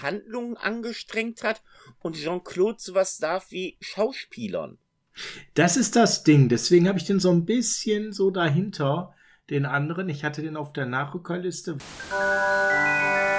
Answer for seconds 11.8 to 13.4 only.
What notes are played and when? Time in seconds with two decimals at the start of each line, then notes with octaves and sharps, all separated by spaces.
12.00 G6
12.10 G3 F#6
12.21 G#6
12.31 G6
12.40 G3
12.50 F#6
12.70 D3 B6
12.86 D#7
13.00 G3 C#7
13.16 A6